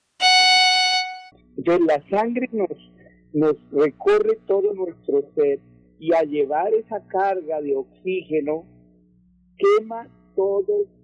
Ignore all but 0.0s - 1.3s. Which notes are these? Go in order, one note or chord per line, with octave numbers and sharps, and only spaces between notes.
F#5